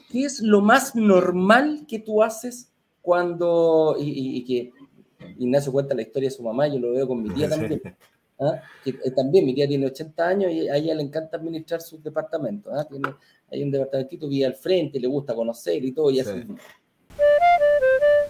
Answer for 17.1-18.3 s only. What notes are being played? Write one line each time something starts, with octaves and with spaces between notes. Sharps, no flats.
D5
F5
D5
C5
D5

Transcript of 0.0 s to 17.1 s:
¿Qué es lo más normal que tú haces cuando, y, que Ignacio cuenta la historia de su mamá, yo lo veo con mi tía también. ¿ah? Que, eh, también mi tía tiene 80 años y a ella le encanta administrar sus departamentos. ¿ah? Tiene, hay un departamentito, vive al frente, le gusta conocer y todo, y así